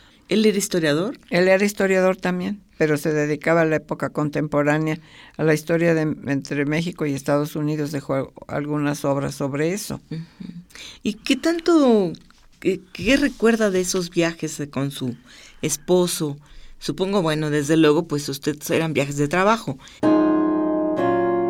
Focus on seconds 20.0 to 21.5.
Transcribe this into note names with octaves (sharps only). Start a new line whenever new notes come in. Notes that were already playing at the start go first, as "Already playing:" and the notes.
F#2 F3 G#3 D#4 G#4
A#2 F#3 C#4 F4